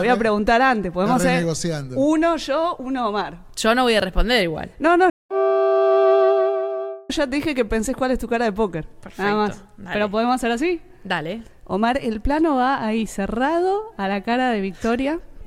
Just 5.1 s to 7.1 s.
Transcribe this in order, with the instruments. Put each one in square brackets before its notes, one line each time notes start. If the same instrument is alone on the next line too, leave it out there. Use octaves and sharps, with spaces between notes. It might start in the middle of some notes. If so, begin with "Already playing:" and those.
[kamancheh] G4 E5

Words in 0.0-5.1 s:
voy a preguntar antes. Podemos hacer uno yo, uno Omar. Yo no voy a responder igual. No, no,